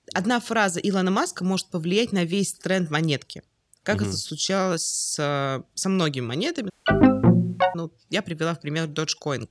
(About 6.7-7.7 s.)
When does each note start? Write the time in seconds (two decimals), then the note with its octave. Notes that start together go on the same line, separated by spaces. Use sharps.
6.86 G#1 G4 E5 D6 F#6
7.01 G#2 C4 E6
7.24 A#2 F3 F#3
7.60 C#5 F#5 A#5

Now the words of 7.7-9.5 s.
Ну, я привела в пример Dogecoin.